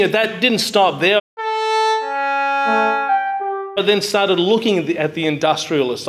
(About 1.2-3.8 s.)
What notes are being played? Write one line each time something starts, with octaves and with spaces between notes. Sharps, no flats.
A4
C#4
A3
G5
G4